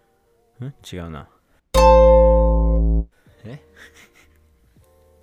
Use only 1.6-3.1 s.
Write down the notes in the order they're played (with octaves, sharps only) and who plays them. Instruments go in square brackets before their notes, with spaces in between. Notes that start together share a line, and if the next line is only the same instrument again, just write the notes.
[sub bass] A1 [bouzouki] C5 A5